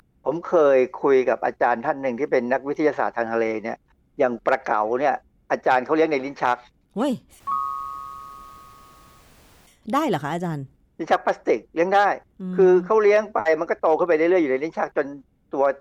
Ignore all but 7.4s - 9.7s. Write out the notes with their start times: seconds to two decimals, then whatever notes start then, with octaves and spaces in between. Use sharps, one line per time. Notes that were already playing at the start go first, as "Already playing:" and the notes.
7.47 C#6 D#6